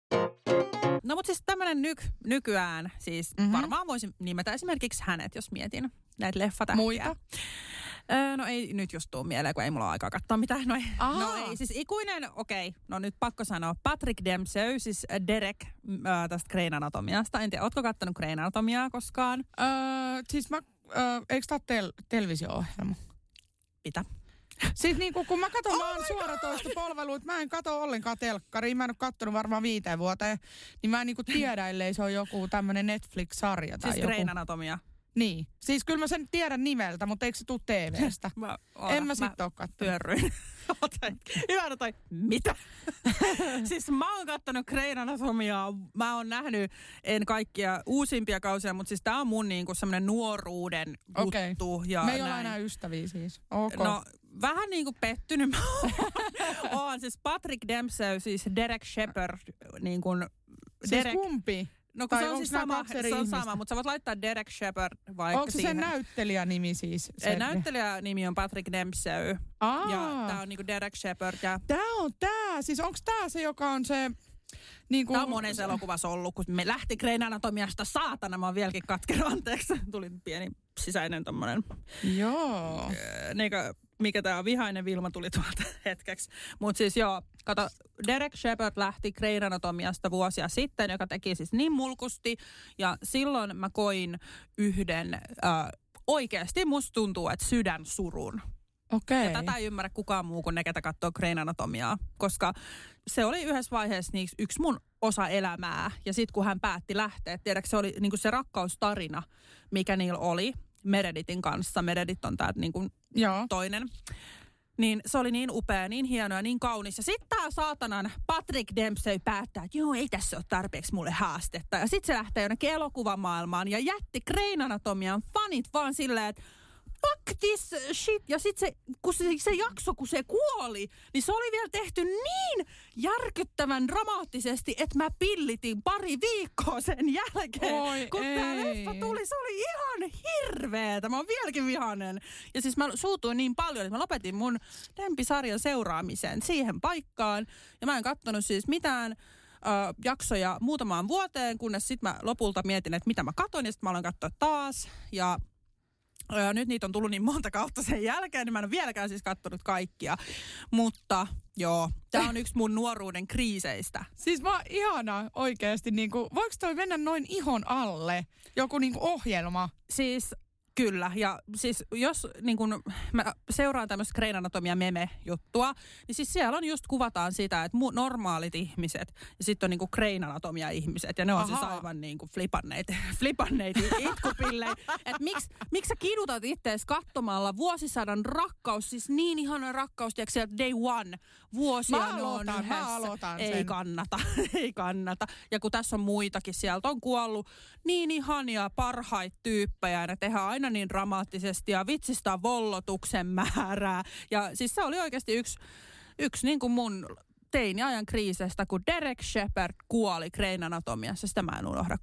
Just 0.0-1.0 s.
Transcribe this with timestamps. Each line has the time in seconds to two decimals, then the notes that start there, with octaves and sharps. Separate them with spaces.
0.11 G#2 F3 G#3 A#4
0.46 F2 C#3 F3 G#4
0.60 G4
0.73 G#4
0.82 C#3 F3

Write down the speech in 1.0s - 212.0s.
No mutta siis tämmöinen nyk, nykyään, siis Mhm. mm-hmm. varmaan voisin nimetä esimerkiksi hänet, jos mietin näitä leffatähtiä. Muita? Öö, no ei nyt just tuu mieleen, kun ei mulla ole aikaa katsoa mitään. No ei, no ei siis ikuinen, okei, okay, no nyt pakko sanoa. Patrick Dempsey, siis Derek äh, tästä Grain Anatomiasta. En tiedä, ootko kattonut Grain Anatomiaa koskaan? Öö, siis mä, öö, eikö tää ole tel- televisio-ohjelma? Mitä? Siis niin kun mä katson Oh vaan suoratoista palveluita, mä en katso ollenkaan telkkariin, mä en ole kattonut varmaan viiteen vuoteen, niin mä en niin tiedä, ellei se on joku tämmönen Netflix-sarja tai Siis joku. Anatomia. Niin. Siis kyllä mä sen tiedän nimeltä, mutta eikö se tule TVstä? Mä, en mä sit oo kattonut. Pyörryin. Hyvä, toi. Mitä? siis mä oon kattonut Grain Anatomiaa. Mä oon nähnyt, en kaikkia uusimpia kausia, mutta siis tää on mun niinku semmonen nuoruuden Okei. juttu. Ja Me ei näin. enää ystäviä siis. Ok. No, vähän niin kuin pettynyt mä oon. oon. Siis Patrick Dempsey, siis Derek Shepard, niin kuin siis Derek. kumpi? No kun tai se on siis sama, se on ihmistä? sama, mutta sä voit laittaa Derek Shepard vaikka Onko se siihen. sen näyttelijänimi siis? Se näyttelijä nimi on Patrick Dempsey. Aa. Ja tää on niinku Derek Shepard. Ja Tää on tää. Siis onko tää se, joka on se... Niin kuin, Tämä on monessa elokuvassa ollut, kun me lähti Grain Anatomiasta saatana. Mä oon vieläkin katkera, anteeksi. Tuli pieni sisäinen tommonen, Joo. äh, niinkö, mikä tää on, vihainen Vilma tuli tuolta hetkeksi. Mutta siis joo, kato, Derek Shepard lähti Grain Anatomiasta vuosia sitten, joka teki siis niin mulkusti. Ja silloin mä koin yhden, äh, oikeasti musta tuntuu, että sydän surun. Okei. Ja tätä ei ymmärrä kukaan muu kuin ne, ketä katsoo Grain Anatomiaa, koska se oli yhdessä vaiheessa niin yksi mun osa elämää. Ja sitten kun hän päätti lähteä, tiedätkö, se oli niin se rakkaustarina, mikä niillä oli Meredithin kanssa. Meredith on tämä niin toinen. Niin se oli niin upea, niin hieno ja niin kaunis. Ja sitten tämä saatanan Patrick Dempsey päättää, että joo, ei tässä ole tarpeeksi mulle haastetta. Ja sitten se lähtee jonnekin elokuvamaailmaan ja jätti Grain Anatomian fanit vaan silleen, että this shit. Ja sitten se, kun se, se jakso, kun se kuoli, niin se oli vielä tehty niin järkyttävän dramaattisesti, että mä pillitin pari viikkoa sen jälkeen. Oi kun tämä leffa tuli, se oli ihan hirveetä. Mä oon vieläkin vihanen. Ja siis mä suutuin niin paljon, että mä lopetin mun lempisarjan seuraamisen siihen paikkaan. Ja mä en kattonut siis mitään jaksoja muutamaan vuoteen, kunnes sitten mä lopulta mietin, että mitä mä katon. Ja sitten mä aloin katsoa taas. Ja ja nyt niitä on tullut niin monta kautta sen jälkeen, niin mä en ole vieläkään siis kattonut kaikkia. Mutta joo, tämä on yksi mun nuoruuden kriiseistä. Siis mä ihana oikeasti, niin kuin, voiko toi mennä noin ihon alle? Joku niin kuin ohjelma? Siis Kyllä, ja siis jos niin kun mä seuraan tämmöistä Grain Anatomia meme-juttua, niin siis siellä on just kuvataan sitä, että mu- normaalit ihmiset ja sitten on niin kuin Grain Anatomia ihmiset, ja ne on Aha. siis aivan niin kuin flipanneita, flipanneita itkupillejä. Että miksi miksi sä kidutat ittees katsomalla vuosisadan rakkaus, siis niin ihana rakkaus, tiedätkö sieltä day one, vuosia Mä ne on aloitan, mä yhdessä. aloitan Ei sen. kannata, ei kannata. Ja kun tässä on muitakin, sieltä on kuollut niin ihania parhaita tyyppejä, ja ne tehdään aina niin dramaattisesti, ja vitsistä on vollotuksen määrää. Ja siis se oli oikeasti yksi, yksi niin kuin mun teiniajan kriisestä, kun Derek Shepard kuoli Grain Anatomiassa. Sitä mä en unohda